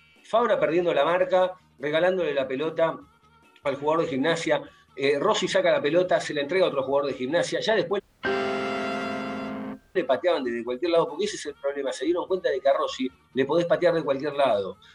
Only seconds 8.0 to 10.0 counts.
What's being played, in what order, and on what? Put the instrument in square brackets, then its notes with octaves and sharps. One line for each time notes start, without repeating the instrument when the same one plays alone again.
[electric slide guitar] G#3 A3 C4 [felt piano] G4 G6 [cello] E5 F5